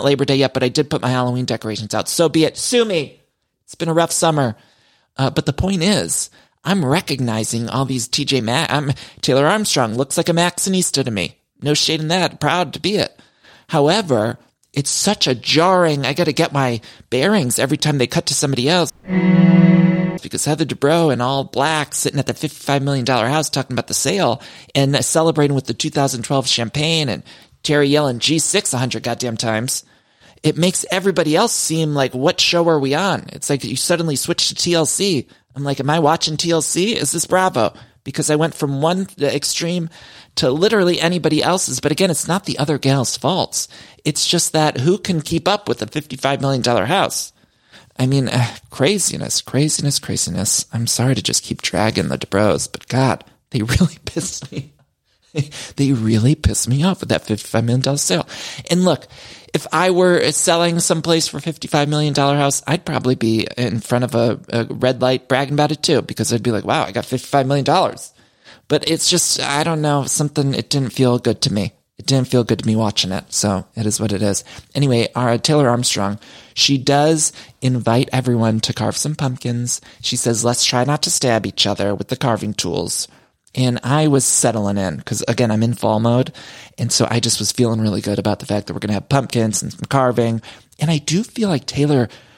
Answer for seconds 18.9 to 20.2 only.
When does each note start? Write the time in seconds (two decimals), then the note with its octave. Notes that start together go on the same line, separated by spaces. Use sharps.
19.08 E3 F#3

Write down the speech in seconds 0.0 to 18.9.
Labor Day yet, but I did put my Halloween decorations out. So be it. Sue me. It's been a rough summer. Uh, but the point is, I'm recognizing all these TJ Ma- I'm Taylor Armstrong looks like a Maxxinista to me. No shade in that. Proud to be it. However, it's such a jarring, I got to get my bearings every time they cut to somebody else